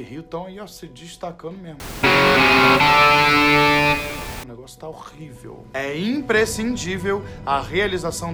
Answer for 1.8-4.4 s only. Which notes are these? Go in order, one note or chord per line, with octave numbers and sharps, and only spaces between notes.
C#3 F#3
C3 C#4
D4 A4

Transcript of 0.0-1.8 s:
e Rio estão aí ó, se destacando mesmo,